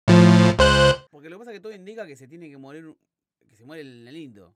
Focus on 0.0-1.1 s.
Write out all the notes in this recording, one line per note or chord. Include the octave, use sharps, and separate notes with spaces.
A2 F3
C#2 C5 F#6